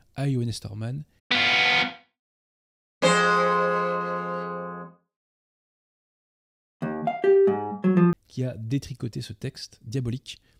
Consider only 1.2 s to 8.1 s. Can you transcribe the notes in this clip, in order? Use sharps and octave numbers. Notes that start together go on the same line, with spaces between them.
B3 F4
F2 G#3 C5
D#2
F5
G4
G#2
F#3
F3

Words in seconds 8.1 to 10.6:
qui a détricoté ce texte diabolique